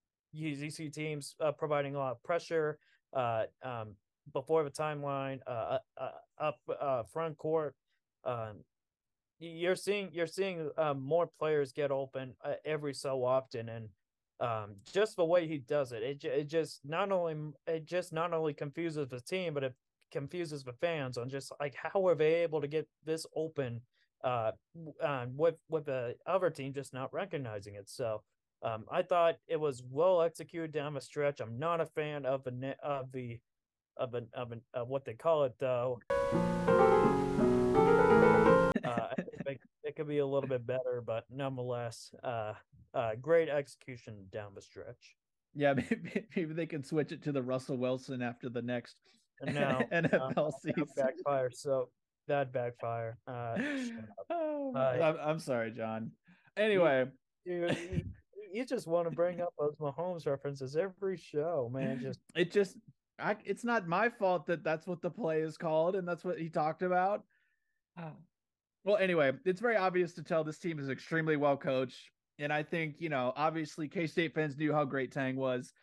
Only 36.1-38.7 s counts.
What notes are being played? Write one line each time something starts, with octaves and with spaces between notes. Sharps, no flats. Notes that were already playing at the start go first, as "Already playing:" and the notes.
Already playing: B4 C#5
A#2 F3
A#2 F#3 A#4 C5
G4 A4
G#4
C#3 F#3 G#4
B2 F#3
C#3 F3 G4 A4
G#4 A#4
A4 B4
A2 E3 G#4 A#4
A4 B4
A4 B4
C#3 F3 A#4 C5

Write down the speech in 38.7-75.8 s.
Uh, it, it, could be a little bit better, but nonetheless, uh, uh, great execution down the stretch. Yeah, maybe, maybe they can switch it to the Russell Wilson after the next no, NFL uh, season. Backfire. So that backfire. Uh, oh, I'm, I'm, sorry, John. Anyway, you, you, you just want to bring up those Mahomes references every show, man. Just it just I, it's not my fault that that's what the play is called and that's what he talked about. Well, anyway, it's very obvious to tell this team is extremely well coached. And I think, you know, obviously K State fans knew how great Tang was.